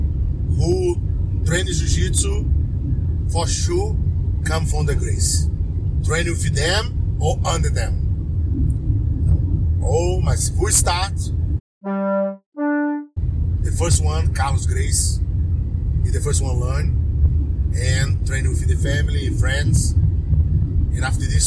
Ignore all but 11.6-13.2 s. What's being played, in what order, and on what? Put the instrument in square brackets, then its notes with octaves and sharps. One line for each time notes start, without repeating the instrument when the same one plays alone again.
[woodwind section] G3
D4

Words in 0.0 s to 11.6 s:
who trains Jiu-Jitsu for sure come from the Gracie, train with them or under them. Oh, mas who start?